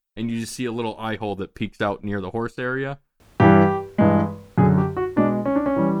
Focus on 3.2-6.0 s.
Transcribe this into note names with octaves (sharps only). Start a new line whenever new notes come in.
G2 E3 G3 G4
G2 E3 G#3
F#2 D3 F#3 G#4
G4
F#4
B2 G#3 D4
C#4
D4
C#4
E3 G3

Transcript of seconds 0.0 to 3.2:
and you just see a little eye hole that peeks out near the horse area,